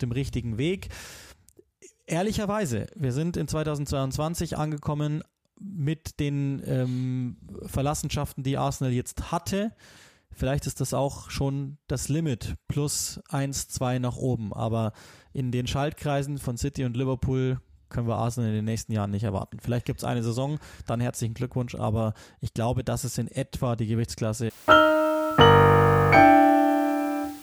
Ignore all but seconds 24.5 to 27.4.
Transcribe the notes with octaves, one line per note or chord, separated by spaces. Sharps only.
D#4 E6 F6 G7
G1 A#4 F#7
D4 E4 G5 C#7